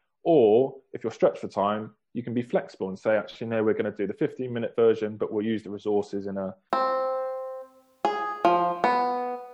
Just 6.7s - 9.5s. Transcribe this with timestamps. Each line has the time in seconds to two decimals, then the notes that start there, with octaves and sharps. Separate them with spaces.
6.73 C4
8.05 G#4
8.45 F3
8.84 B3